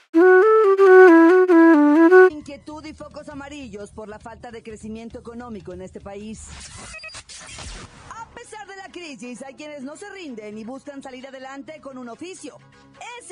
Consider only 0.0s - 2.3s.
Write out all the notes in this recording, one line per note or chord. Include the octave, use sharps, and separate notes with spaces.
E4
F#4
A4
G4
G4
F#4
E4
F#4
F#4
E4
D4
E4
F#4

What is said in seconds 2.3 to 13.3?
inquietud y focos amarillos por la falta de crecimiento económico en este país. A pesar de la crisis, hay quienes no se rinden y buscan salir adelante con un oficio. Es